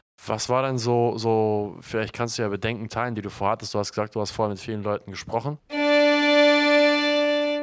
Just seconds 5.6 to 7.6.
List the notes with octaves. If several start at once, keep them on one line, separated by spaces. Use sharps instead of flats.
D4 D5